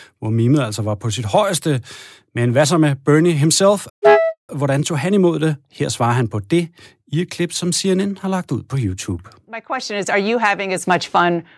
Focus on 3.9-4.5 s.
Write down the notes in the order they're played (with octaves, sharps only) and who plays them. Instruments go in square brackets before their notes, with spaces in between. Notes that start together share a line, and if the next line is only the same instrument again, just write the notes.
[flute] G#4 [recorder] E5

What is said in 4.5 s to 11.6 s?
Hvordan tog han imod det? Her svarer han på det i et klip, som CNN har lagt ud på YouTube. My question is, are you having as much fun